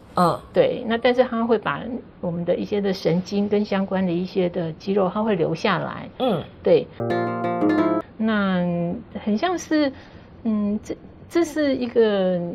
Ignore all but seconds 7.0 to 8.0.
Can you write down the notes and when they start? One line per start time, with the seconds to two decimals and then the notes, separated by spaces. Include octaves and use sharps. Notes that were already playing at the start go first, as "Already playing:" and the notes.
Already playing: A#2 G4
7.10 F3 F4
7.27 F3
7.44 F3
7.61 G#2
7.69 F4
7.78 F3 E4